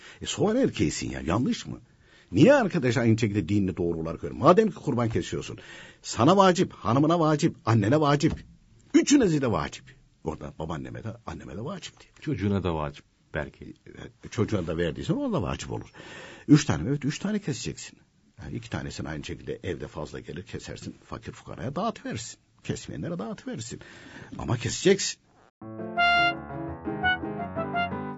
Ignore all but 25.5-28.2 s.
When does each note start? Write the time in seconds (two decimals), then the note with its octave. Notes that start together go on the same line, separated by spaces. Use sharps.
25.62 A2
25.78 F3 A3
25.96 D2 F5
26.15 C#3 E3
26.31 D2
26.49 C#3 E3
26.68 E2
26.85 C3 D#3 G#3
27.02 E2 F#5
27.20 C3 D#3 G#3
27.38 F#2 F5
27.55 D3 G3 B3 E5
27.73 F#2 F5
27.91 D3 G3 B3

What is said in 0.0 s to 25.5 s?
E soğan erkeğisin ya yanlış mı? Niye arkadaş aynı şekilde dinini doğru olarak görüyor? Madem ki kurban kesiyorsun. Sana vacip, hanımına vacip, annene vacip. Üçünüze de vacip. Orada babaanneme de anneme de vacip diye. Çocuğuna da vacip belki. E, Çocuğuna da verdiysen ona da vacip olur. Üç tane evet üç tane keseceksin. Yani iki tanesini aynı şekilde evde fazla gelir kesersin. Fakir fukaraya dağıtıverirsin. Kesmeyenlere dağıtıverirsin. Ama keseceksin.